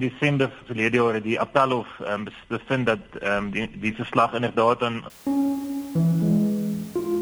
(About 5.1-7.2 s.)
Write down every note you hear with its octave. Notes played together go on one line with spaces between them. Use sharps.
C#4
E3
G#3
F4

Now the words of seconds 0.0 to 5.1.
Desember verlede jaar die appelhof um, bevind dat um, die die verslag inderdaad aan